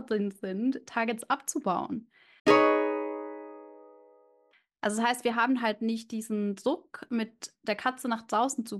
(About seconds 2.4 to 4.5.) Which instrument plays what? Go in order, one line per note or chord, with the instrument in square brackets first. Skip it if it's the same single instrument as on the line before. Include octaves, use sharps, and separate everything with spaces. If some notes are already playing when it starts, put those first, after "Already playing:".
[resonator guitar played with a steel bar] D#4 G#4 B4 C#5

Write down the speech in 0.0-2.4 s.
darin sind, Targets abzubauen.